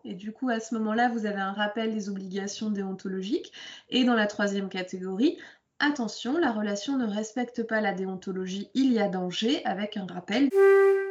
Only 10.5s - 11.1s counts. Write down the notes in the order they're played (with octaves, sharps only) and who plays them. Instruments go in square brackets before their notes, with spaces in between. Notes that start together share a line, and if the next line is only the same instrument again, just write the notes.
[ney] G4